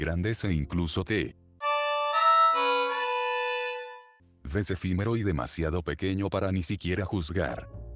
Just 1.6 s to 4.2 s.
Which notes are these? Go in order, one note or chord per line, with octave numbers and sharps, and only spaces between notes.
D5 A5
E5 A#5
C#4 B4
B4 A5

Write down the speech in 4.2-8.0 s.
ves efímero y demasiado pequeño para ni siquiera juzgar.